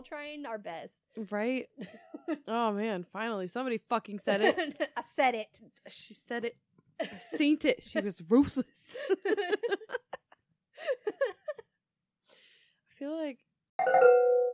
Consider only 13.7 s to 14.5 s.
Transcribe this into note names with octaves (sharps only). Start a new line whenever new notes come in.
F#5
C5
F#5
B4